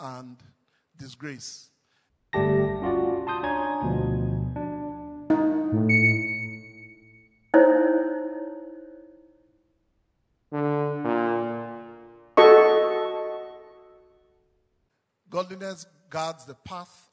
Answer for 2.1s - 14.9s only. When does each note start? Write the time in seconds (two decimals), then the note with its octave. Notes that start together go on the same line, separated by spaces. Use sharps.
2.33 G1 G3 A3 G4 A5 A#6
2.82 C#4 F4 F#4 D5
3.27 A5 C6 D#6 G6
3.43 D4 C#5 G#5 A#5 G#6
3.82 D2 B2 F3
4.56 D4
5.30 D#4
5.72 A2
5.89 C#7
7.54 D#4 E4 C5 C#5
10.52 D3
11.04 A#2
12.37 F#4 A4 D#5 C#6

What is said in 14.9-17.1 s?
Godliness guards the path